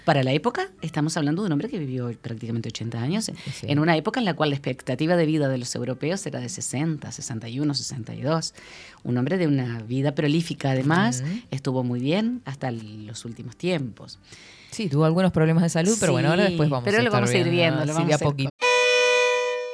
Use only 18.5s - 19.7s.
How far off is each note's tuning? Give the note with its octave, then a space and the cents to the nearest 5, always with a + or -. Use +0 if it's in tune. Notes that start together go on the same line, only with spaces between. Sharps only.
B4 +0 D#5 -45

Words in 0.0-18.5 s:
Para la época, estamos hablando de un hombre que vivió prácticamente 80 años, Sí. en una época en la cual la expectativa de vida de los europeos era de 60, 61, 62. Un hombre de una vida prolífica, además, Ujú. estuvo muy bien hasta los últimos tiempos. Sí, tuvo algunos problemas de salud, pero bueno, ahora Sí, después vamos pero a lo estar vamos a ir viendo, lo sí, vamos a ir poquito.